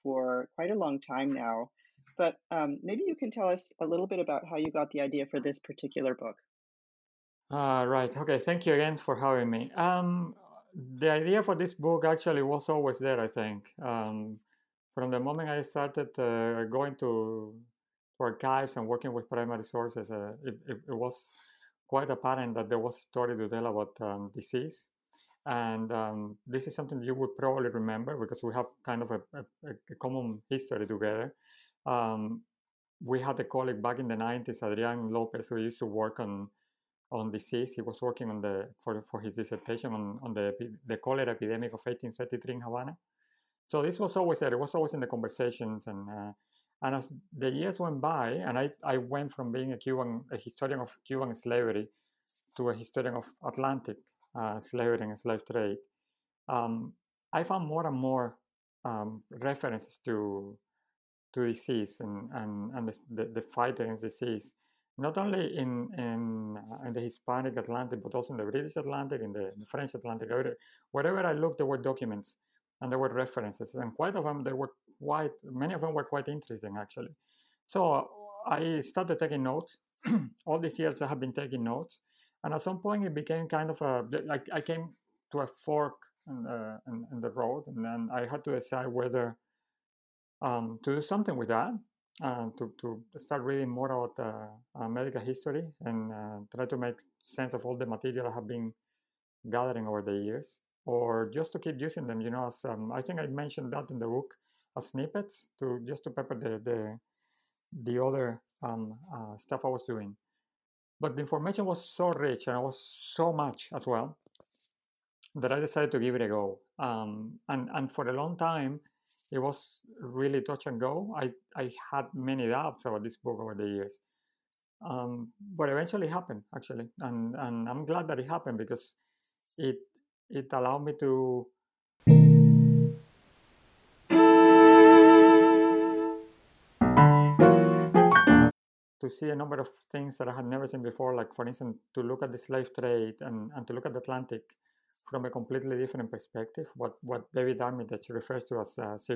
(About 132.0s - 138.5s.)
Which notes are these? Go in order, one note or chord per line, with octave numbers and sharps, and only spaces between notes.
B2 D#3 A3 A#4
E4 A4
B1
D3 B5
E3 F#3 A#3 F4 F#4
F3 G#4 G5
C#6 G6
E1 A#2 D4